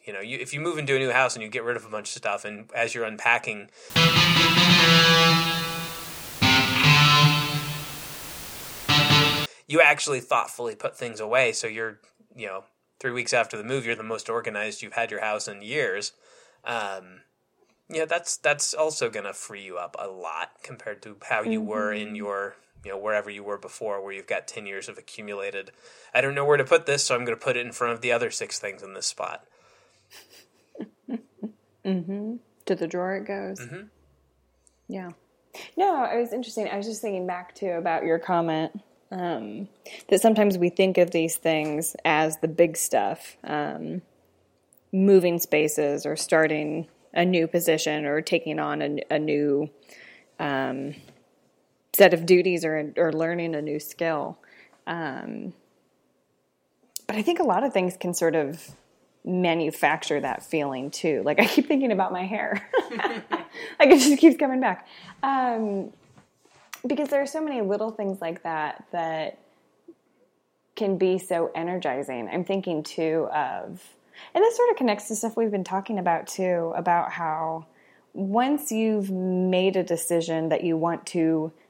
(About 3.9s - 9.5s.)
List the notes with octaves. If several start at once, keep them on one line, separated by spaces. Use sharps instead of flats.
E3
F3
E3
F3
F3
E3
C3
D3
D3
D3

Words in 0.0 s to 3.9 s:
You know, you, if you move into a new house and you get rid of a bunch of stuff, and as you're unpacking,